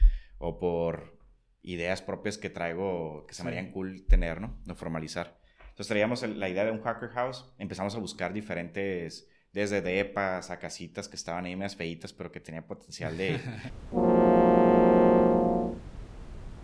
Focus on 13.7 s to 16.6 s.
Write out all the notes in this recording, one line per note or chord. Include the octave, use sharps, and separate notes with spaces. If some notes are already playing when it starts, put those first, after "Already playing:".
G#2 C3 F3 F#3 A#3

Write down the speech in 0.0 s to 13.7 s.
O por ideas propias que traigo, que se me harían cool tener, ¿no? No formalizar. Entonces traíamos la idea de un hacker house, empezamos a buscar diferentes desde depas a casitas que estaban ahí más feitas, pero que tenía potencial de,